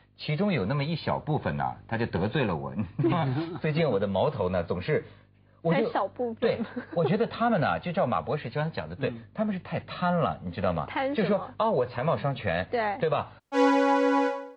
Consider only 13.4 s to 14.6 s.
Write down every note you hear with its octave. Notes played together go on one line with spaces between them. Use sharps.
C#4 B4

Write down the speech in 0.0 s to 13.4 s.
其中有那么一小部分呢，他就得罪了我。最近我的矛头呢，总是。很小部分。对，我觉得他们呢，就照马博士刚才讲的，对，他们是太贪了，你知道吗？贪就说啊，我才貌双全，对，对吧？